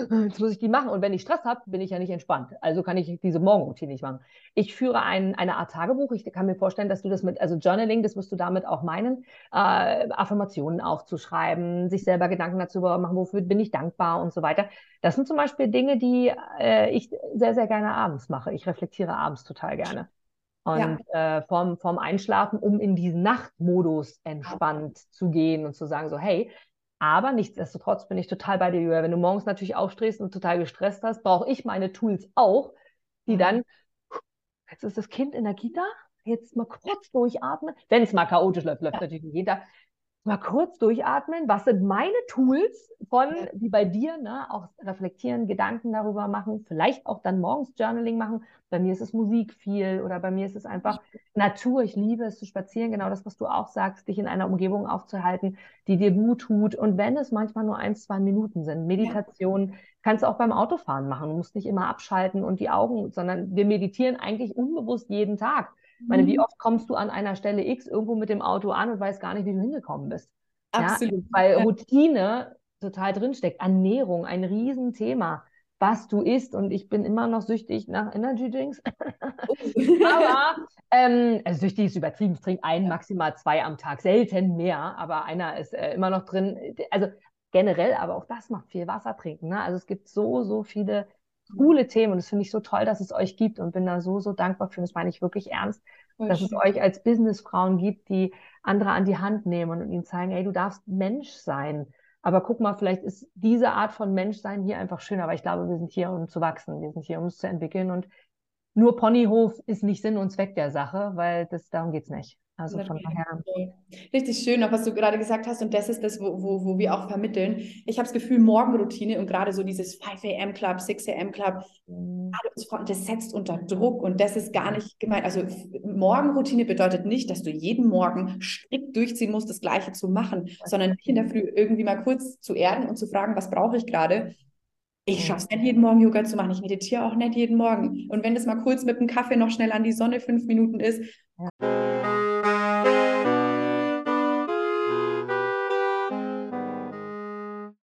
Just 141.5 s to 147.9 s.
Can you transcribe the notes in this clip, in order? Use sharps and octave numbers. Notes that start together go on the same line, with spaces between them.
B2 G#3 C4
G#3
G#3
G#3 C4
B2 B3 D4
B3 D4
F4 G#4
B2
G4 B4
G4 B4
G#3 C4
G#2 D#3 G3 B3
G#3